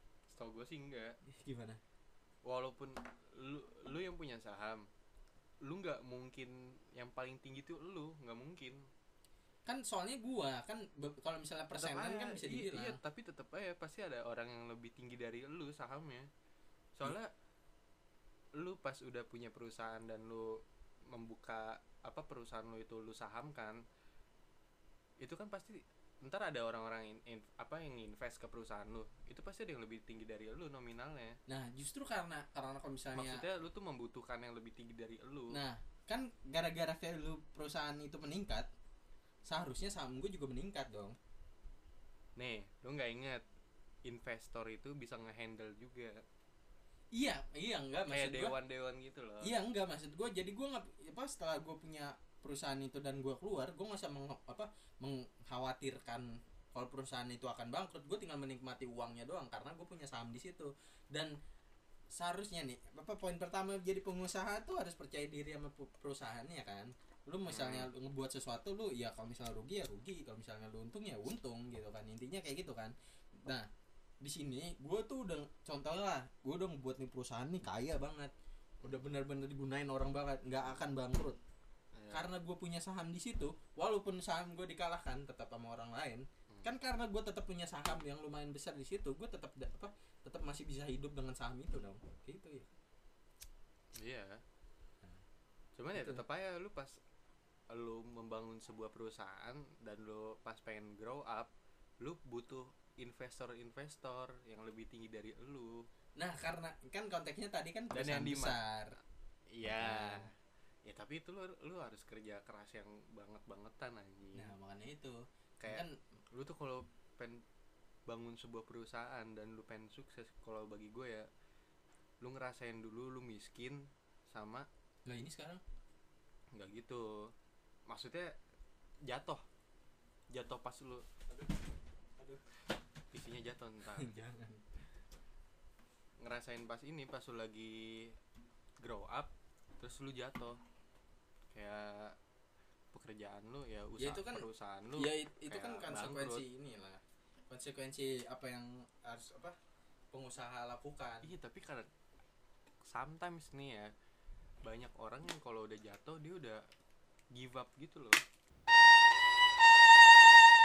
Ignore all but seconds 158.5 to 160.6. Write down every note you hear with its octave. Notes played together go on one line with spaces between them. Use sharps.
A#5
B5
A#5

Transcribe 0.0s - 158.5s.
Setahu gue sih enggak gimana? Walaupun lu lu yang punya saham lu nggak mungkin yang paling tinggi tuh lu nggak mungkin kan soalnya gua kan kalau misalnya persenan kan bisa iya, dibilang. iya, tapi tetap aja pasti ada orang yang lebih tinggi dari lu sahamnya. Soalnya lu pas udah punya perusahaan dan lu membuka apa perusahaan lu itu lu sahamkan itu kan pasti ntar ada orang-orang in- in- apa yang invest ke perusahaan lu. Itu pasti ada yang lebih tinggi dari lu nominalnya. Nah justru karena karena kalau misalnya maksudnya lu tuh membutuhkan yang lebih tinggi dari lu. Nah kan gara-gara value perusahaan itu meningkat seharusnya saham gue juga meningkat dong. Nih lu nggak inget investor itu bisa ngehandle juga. Iya iya enggak kayak maksud gua dewan-dewan gitu loh. Iya enggak maksud gue jadi gue nggak apa setelah gue punya perusahaan itu dan gue keluar gue nggak usah meng, apa mengkhawatirkan kalau perusahaan itu akan bangkrut. Gue tinggal menikmati uangnya doang karena gue punya saham di situ. Dan seharusnya nih apa poin pertama jadi pengusaha tuh harus percaya diri sama perusahaannya kan lu misalnya lu ngebuat sesuatu lu ya kalau misalnya rugi ya rugi kalau misalnya lu untung ya untung gitu kan intinya kayak gitu kan nah di sini gue tuh udah contoh lah gue udah ngebuat nih perusahaan nih kaya banget udah benar-benar digunain orang banget nggak akan bangkrut Ya. karena gue punya saham di situ walaupun saham gue dikalahkan tetap sama orang lain Hmm. kan karena gue tetap punya saham yang lumayan besar di situ gue tetap apa tetap masih bisa hidup dengan saham itu dong gitu ya Iya. Cuman ya Gitu. tetap aja lu pas lu membangun sebuah perusahaan dan lu pas pengen grow up, lu butuh investor-investor yang lebih tinggi dari lu. nah karena kan konteksnya tadi kan Dan yang besar Iya. Ya tapi itu lu, lu harus kerja keras yang banget-bangetan anjing. nah makanya itu Kayak kan lu tuh kalau pengen bangun sebuah perusahaan dan lu pengen sukses kalau bagi gue ya lu ngerasain dulu lu miskin sama lah ini sekarang nggak gitu maksudnya jatuh. Jatuh pas lu. Aduh isinya jatuh entar jangan. Ngerasain pas ini pas lu lagi grow up terus lu jatuh. Kayak pekerjaan lu ya usaha itu kan- perusahaan lu ya it- itu kan konsekuensi inilah. Konsekuensi apa yang harus apa pengusaha lakukan. Iya tapi karena sometimes nih ya banyak orang yang kalau udah jatuh dia udah give up gitu loh.